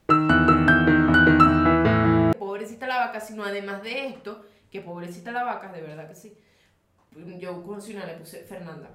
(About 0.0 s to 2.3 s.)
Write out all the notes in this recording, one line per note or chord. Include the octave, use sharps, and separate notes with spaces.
D#3 E6
E2 F#6
D#3 E6
E2 G6
D#3
E2
F#6
D#3
E6
E2
E3
A2
E3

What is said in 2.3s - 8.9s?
pobrecita la vaca, sino además de esto, que pobrecita la vaca, de verdad que sí. Yo conocí una, le puse Fernanda.